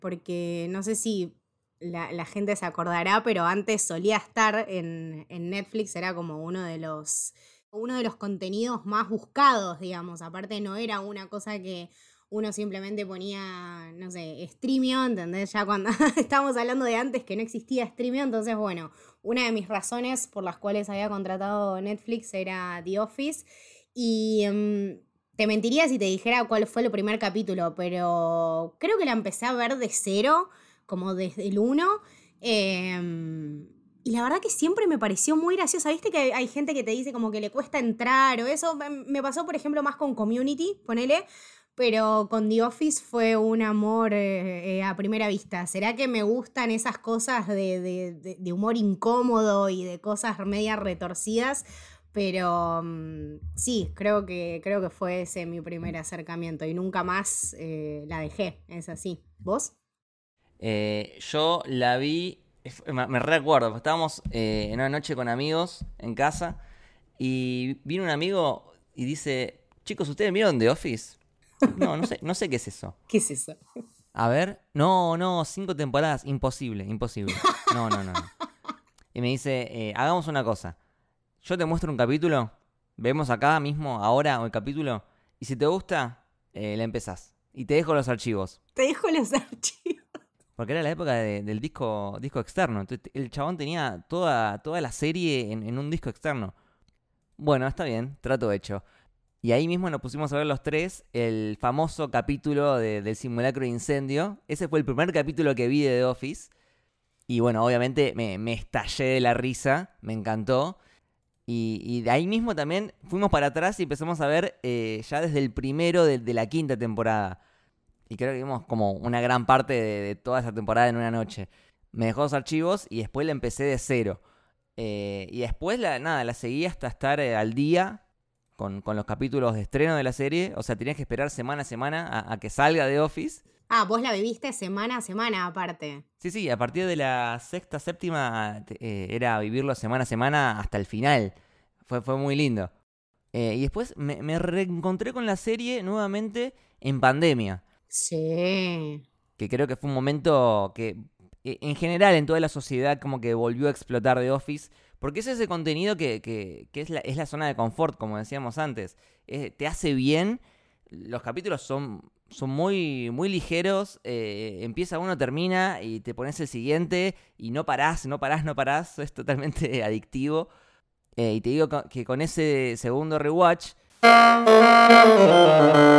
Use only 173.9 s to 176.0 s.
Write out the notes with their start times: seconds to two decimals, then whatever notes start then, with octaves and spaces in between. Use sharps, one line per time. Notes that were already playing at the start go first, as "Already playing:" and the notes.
174.04 A#3
174.46 A3
174.61 A#3
174.89 A#3
175.04 A3
175.17 G3
175.27 D#3
175.31 F3
175.45 D#3
175.59 D3
175.68 D#3
175.74 D3